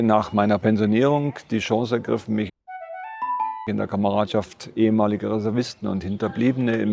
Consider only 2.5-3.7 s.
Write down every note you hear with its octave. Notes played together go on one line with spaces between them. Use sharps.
F#5
E5
F#5
A5
B5
A5 B5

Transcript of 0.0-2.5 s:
nach meiner Pensionierung die Chance ergriffen, mich